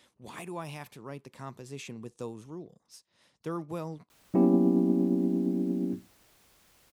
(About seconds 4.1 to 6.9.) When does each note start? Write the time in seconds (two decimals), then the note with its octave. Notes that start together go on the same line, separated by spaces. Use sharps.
4.34 F#3 A#3 B3 C#4 E4 G4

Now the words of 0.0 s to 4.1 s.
why do I have to write the composition with those rules? There are, well,